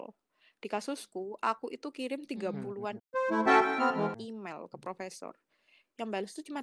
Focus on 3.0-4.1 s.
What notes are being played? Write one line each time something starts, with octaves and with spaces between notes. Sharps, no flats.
C5
A3 E4
C#4 F#4 A4 E5 G5 A5
G5
B3 C4 F6
E3 G#3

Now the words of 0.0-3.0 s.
loh. Di kasusku, aku itu kirim 30-an